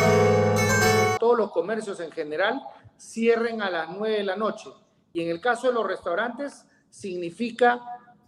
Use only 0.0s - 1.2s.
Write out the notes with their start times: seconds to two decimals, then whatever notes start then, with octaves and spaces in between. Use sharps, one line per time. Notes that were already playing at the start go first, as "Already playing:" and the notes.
Already playing: G#2 E3 A3 F#4 A4
0.56 A4
0.69 C5
0.81 F#4 A4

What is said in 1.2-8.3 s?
todos los comercios en general cierren a las 9 de la noche. Y en el caso de los restaurantes, significa